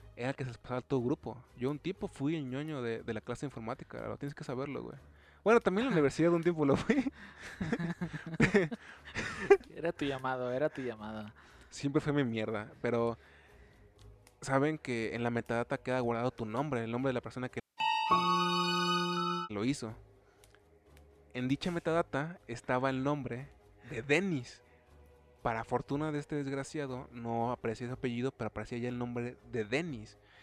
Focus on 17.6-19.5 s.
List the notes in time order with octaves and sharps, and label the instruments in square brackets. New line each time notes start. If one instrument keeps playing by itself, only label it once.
[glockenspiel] A5 E7 F#7 [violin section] A#5
[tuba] F3 [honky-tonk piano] C#6 [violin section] D#6 F#6
[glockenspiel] E6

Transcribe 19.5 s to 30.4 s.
lo hizo. En dicha metadata estaba el nombre de Dennis. Para fortuna de este desgraciado, no aparecía su apellido, pero aparecía ya el nombre de Dennis.